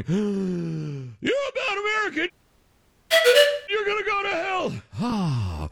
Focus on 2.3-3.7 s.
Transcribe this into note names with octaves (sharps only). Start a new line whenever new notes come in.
E5
B4
D5